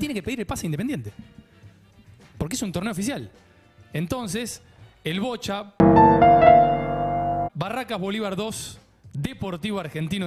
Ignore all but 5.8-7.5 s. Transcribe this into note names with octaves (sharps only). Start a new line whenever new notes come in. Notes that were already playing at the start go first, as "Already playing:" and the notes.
Already playing: G1 G2 E3 A#3
A5
F5
E5
F5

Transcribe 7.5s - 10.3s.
Barracas Bolívar 2, Deportivo Argentino